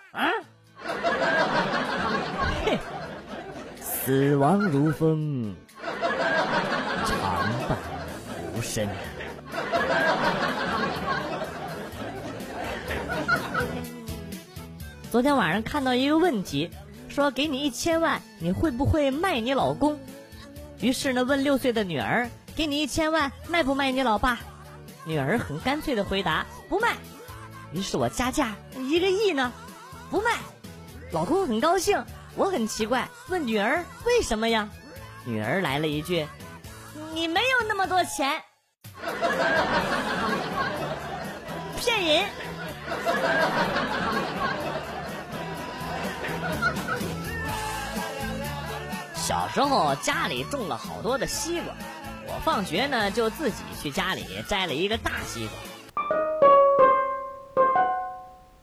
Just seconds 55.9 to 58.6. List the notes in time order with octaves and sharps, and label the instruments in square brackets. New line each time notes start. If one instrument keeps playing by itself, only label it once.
[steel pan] D6
D#5
C#5
C5
C5
F#5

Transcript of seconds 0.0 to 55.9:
啊？死亡如风，长伴无声。昨天晚上看到一个问题，说给你一千万，你会不会卖你老公？于是呢，问六岁的女儿，给你一千万，卖不卖你老爸？女儿很干脆的回答，不卖。于是我加价，一个亿呢？不卖。老公很高兴，我很奇怪，问女儿为什么呀？女儿来了一句：“你没有那么多钱。”骗人！小时候家里种了好多的西瓜，我放学呢就自己去家里摘了一个大西瓜，